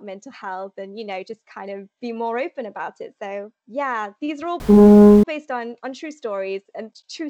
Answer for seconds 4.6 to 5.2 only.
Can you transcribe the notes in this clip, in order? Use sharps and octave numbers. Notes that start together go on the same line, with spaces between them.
G#3